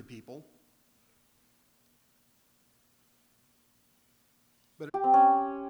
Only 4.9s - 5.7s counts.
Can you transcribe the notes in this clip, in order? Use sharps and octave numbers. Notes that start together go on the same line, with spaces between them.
G4
C4
C#4